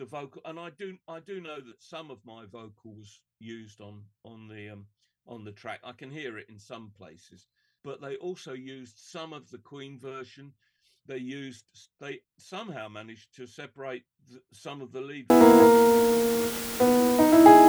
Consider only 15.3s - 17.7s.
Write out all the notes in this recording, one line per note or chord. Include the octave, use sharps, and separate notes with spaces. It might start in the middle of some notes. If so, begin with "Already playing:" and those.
Already playing: B3 E4 G#4
A#3
A#3
B3
D#4
E4
G#4